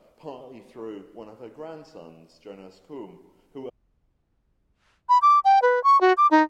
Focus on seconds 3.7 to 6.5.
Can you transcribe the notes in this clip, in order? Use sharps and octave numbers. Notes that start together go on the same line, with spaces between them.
B5
D6
G5
B4
C#6
F#4
D6
D#4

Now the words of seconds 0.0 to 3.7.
partly through one of her grandsons, Jonas Kuhn, who